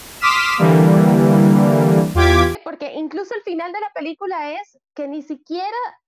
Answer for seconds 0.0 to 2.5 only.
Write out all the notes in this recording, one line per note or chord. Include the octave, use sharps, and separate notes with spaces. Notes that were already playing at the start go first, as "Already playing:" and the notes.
C6 D6 D#6 F6 B6 E7
D3 E3 G3 A#3
E2 F4 G4 D6 G#6 B6